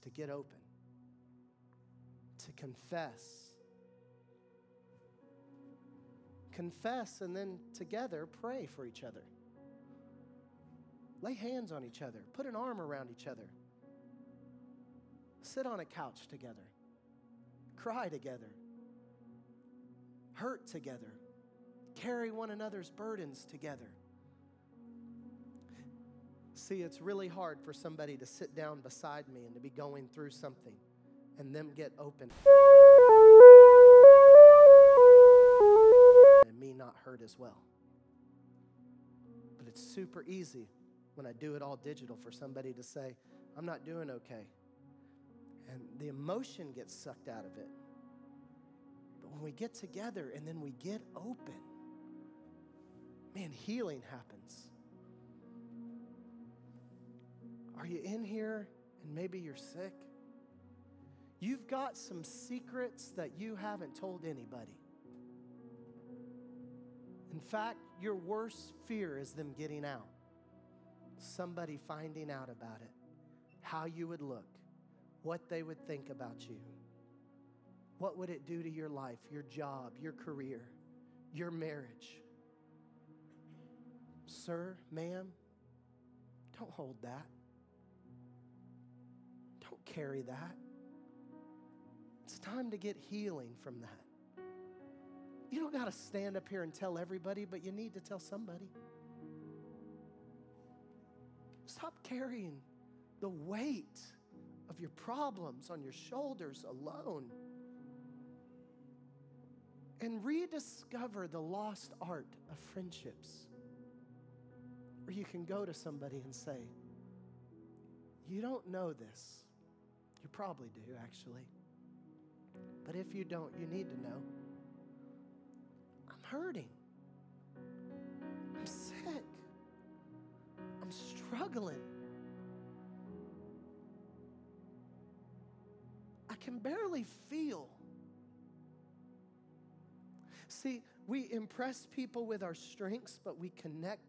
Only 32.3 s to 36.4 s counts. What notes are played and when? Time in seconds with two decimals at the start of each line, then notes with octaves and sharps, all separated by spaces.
32.46 C#5
32.98 B4
33.09 A4
33.40 B4
34.04 C#5
34.35 D5
34.66 C#5
34.97 B4
35.60 G#4
35.76 A4
35.92 B4
36.14 B4
36.24 C#5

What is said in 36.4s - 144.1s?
and me not hurt as well. But it's super easy when I do it all digital for somebody to say, I'm not doing okay and the emotion gets sucked out of it. But when we get together and then we get open, man, healing happens. Are you in here and maybe you're sick? You've got some secrets that you haven't told anybody. In fact, your worst fear is them getting out, somebody finding out about it, how you would look what they would think about you. What would it do to your life, your job, your career, your marriage? Sir, ma'am, don't hold that. Don't carry that. It's time to get healing from that. You don't got to stand up here and tell everybody, but you need to tell somebody. Stop carrying the weight of your problems on your shoulders alone. And rediscover the lost art of friendships where you can go to somebody and say, You don't know this. You probably do, actually. But if you don't, you need to know. I'm hurting. I'm sick. I'm struggling. I can barely feel. See, we impress people with our strengths, but we connect